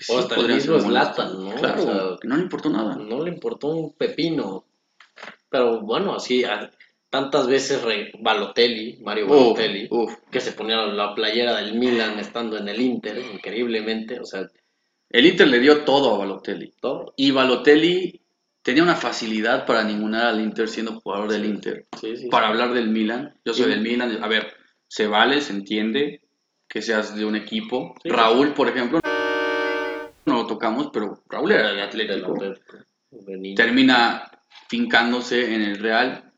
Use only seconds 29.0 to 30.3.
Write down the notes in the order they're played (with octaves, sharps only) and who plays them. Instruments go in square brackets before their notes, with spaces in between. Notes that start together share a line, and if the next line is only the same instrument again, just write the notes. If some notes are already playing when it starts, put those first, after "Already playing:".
[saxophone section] D4 D#4 F#4 A#4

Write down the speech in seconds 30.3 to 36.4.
no lo tocamos, pero Raúl era del Atlético. Termina fincándose en el Real